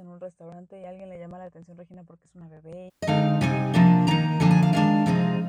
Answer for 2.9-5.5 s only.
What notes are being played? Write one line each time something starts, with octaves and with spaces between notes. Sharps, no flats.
D#5
D3 G#3 C4 D#4 F5
C3 G3 C4 D#4 G#5
C3 F3 A#3 D4
D#3 A#3 D#4 A#5
D3 F3 A#3 D4 G#5
G#5
F5
D#3 G#3 D4 F5
C3 F3 G#3 C4 D#4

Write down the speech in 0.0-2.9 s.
en un restaurante y alguien le llama la atención Regina porque es una bebé